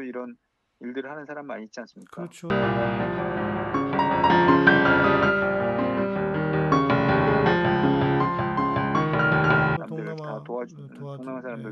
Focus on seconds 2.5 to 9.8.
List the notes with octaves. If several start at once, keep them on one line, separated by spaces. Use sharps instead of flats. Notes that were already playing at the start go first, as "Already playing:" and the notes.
Already playing: C2 G3 A#3 D#6
A#2
C2
F3
G#1
G#2
G#1
C#3 C#6
G1
A#5
F2
A#5
F3
C#3 C6
G1 G6
F2 F6
G3 D#6
G3 F6
A#1
A#2
C4
G3
D#2
D#3
D#2
C#3 C#6
F1
D#2
G#3
F3
C#2
C#3
C#2
F3 C6
C#2
C#3 C6
C#2
D#3 C#6
F1
F6
D#2
F6
F1